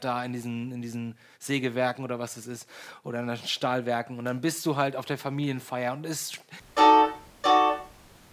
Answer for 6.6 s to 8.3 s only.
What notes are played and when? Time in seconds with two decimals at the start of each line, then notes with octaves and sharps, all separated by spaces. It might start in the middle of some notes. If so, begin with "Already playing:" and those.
6.77 D#4 F#4 A4 D5
7.44 D#4 F#4 A4 D5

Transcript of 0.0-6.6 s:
da in diesen, in diesen Sägewerken oder was es ist, oder in den Stahlwerken und dann bist du halt auf der Familienfeier und ist,